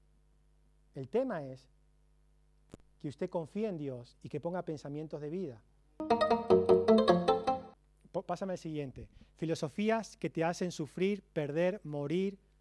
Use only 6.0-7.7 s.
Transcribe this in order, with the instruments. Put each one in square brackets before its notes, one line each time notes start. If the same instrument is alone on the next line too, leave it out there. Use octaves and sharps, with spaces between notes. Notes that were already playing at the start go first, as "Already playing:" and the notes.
Already playing: [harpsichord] D#4
A#3
D#5
A#3
F#2
F#2
A3
C5
F3 C#5
C4 A4
C4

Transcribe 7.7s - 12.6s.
Pásame al siguiente. Filosofías que te hacen sufrir, perder, morir,